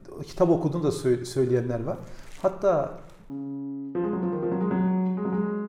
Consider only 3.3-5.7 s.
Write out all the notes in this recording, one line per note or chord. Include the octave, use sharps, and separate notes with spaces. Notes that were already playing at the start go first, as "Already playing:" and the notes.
Already playing: C#3
F3
G#3
F#3
F3
D#3
F3
F#3
G#3
F#3
G#3
F#3
G#3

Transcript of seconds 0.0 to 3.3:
kitap okuduğunu da söyleyenler var. Hatta